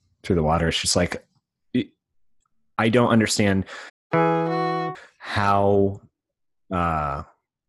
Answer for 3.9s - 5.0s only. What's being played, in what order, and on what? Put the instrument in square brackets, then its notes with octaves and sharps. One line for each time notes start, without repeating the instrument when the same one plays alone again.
[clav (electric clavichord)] E3 [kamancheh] G#4
[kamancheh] F#4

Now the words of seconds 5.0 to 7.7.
how uh,